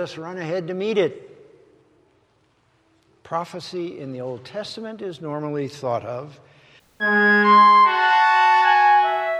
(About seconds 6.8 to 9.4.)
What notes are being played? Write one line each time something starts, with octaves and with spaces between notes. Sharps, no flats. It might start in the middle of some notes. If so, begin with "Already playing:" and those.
G#3 G#6
C6
F#4 A5
G#5
E5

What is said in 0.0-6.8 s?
us run ahead to meet it. Prophecy in the Old Testament is normally thought of